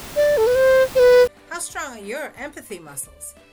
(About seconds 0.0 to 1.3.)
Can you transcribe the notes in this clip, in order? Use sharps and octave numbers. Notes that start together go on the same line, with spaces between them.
D5
A4
B4
C5
C5
B4